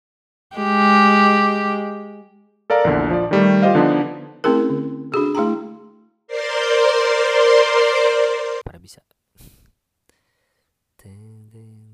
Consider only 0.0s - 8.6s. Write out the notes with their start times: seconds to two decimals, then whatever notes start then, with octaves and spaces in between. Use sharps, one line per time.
0.57 G#3 G4
2.70 A4 A#4 D5 F5 A#5
2.85 A#1 E2 D3
3.11 F3 D5
3.31 D#3 G3 A3
3.63 F4 G4 C5 D#5 F5
3.75 D3 F3 B3 D4 D#4
4.44 A3 C4 C#4 E4 G#4 A#4
4.70 D3
5.12 D4 F#4 G#4 A4
5.35 A3 E4 G#4 G5 A#5
6.27 A#4 C5 D5 C6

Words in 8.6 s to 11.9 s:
pada bisa. Ding, ding,